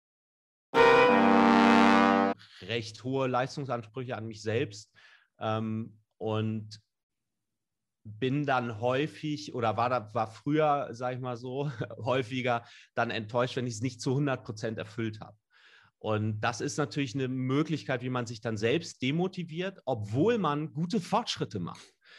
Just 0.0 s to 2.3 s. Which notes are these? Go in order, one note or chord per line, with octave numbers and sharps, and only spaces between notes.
C3 A#4 B4
G2 A#3